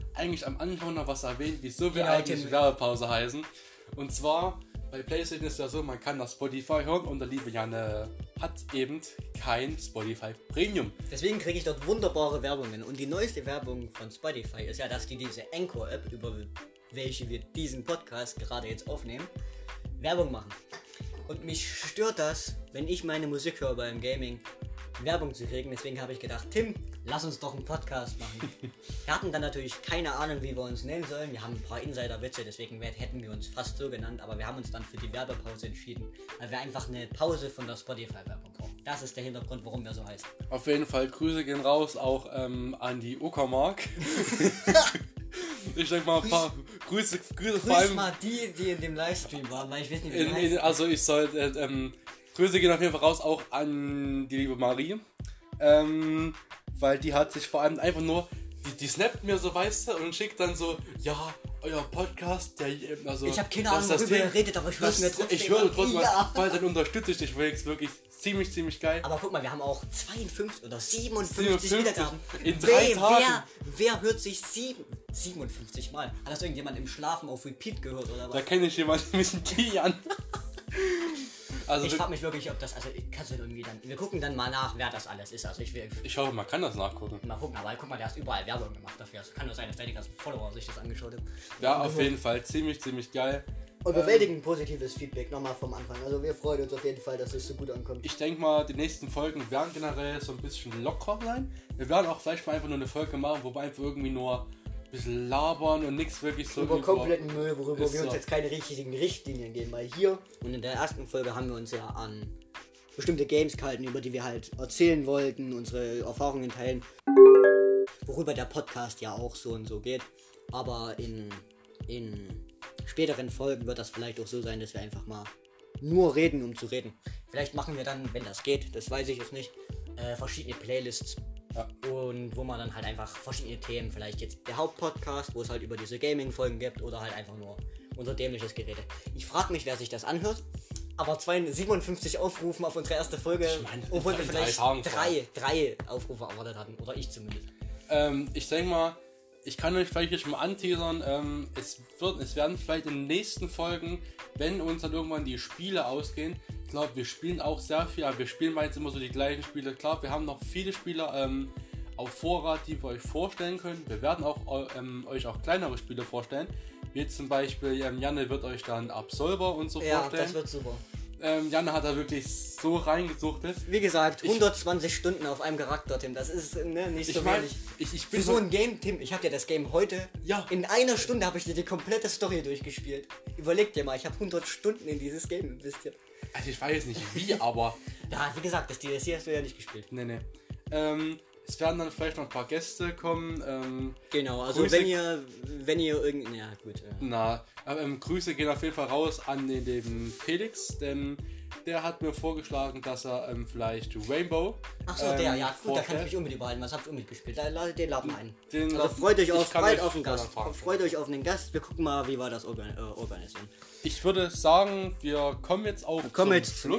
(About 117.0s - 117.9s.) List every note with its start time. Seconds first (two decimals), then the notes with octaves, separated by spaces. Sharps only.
117.07 C#4
117.16 G4
117.26 A4
117.35 B4
117.44 D5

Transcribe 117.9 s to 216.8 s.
worüber der Podcast ja auch so und so geht. Aber in, in späteren Folgen wird das vielleicht auch so sein, dass wir einfach mal nur reden, um zu reden. Vielleicht machen wir dann, wenn das geht, das weiß ich jetzt nicht, äh, verschiedene Playlists. Ja. Und wo man dann halt einfach verschiedene Themen, vielleicht jetzt der Hauptpodcast, wo es halt über diese Gaming-Folgen gibt oder halt einfach nur unser dämliches Gerede. Ich frage mich, wer sich das anhört. Aber zwei, 57 Aufrufen auf unsere erste Folge, Ich meine, obwohl wir drei vielleicht Tagen drei, drei Aufrufe erwartet hatten. Oder ich zumindest. Ähm, ich denke mal, ich kann euch vielleicht jetzt schon mal anteasern, ähm, es, wird, es werden vielleicht in den nächsten Folgen, wenn uns dann irgendwann die Spiele ausgehen, ich glaube, wir spielen auch sehr viel, aber wir spielen meist immer so die gleichen Spiele. Klar, wir haben noch viele Spiele ähm, auf Vorrat, die wir euch vorstellen können. Wir werden auch ähm, euch auch kleinere Spiele vorstellen. Wie jetzt zum Beispiel, ähm, Janne wird euch dann Absolver und so Ja, vorstellen. das wird super. Ähm, Janne hat da wirklich so reingesuchtet. Wie gesagt, 120 Stunden auf einem Charakter, Tim. Das ist ne, nicht Ich so wenig. ich, ich Für bin so ein Game, Tim, ich habe ja das Game heute. Ja. In einer Stunde habe ich dir die komplette Story durchgespielt. Überleg dir mal, ich habe 100 Stunden in dieses Game investiert. Also ich weiß nicht wie, aber Ja, wie gesagt, das DLC hast du ja nicht gespielt. nee, nee. Ähm, es werden dann vielleicht noch ein paar Gäste kommen. Ähm, Genau, also Grüße- wenn ihr, wenn ihr irgend, ja gut. Äh. na, aber ähm, Grüße gehen auf jeden Fall raus an den, den Felix, denn der hat mir vorgeschlagen, dass er ähm, vielleicht Rainbow. Ach so, ähm, der, ja, gut, da kann ich mich unbedingt behalten. Was habt ihr mitgespielt? Da, la- den laden wir ein. Den also freut euch auf, bald euch auf den Gast. fragen. Freut euch auf den Gast. Wir gucken mal, wie wir das organ äh, organisieren. Ich würde sagen, wir kommen jetzt auch Kommen wir zum jetzt zum.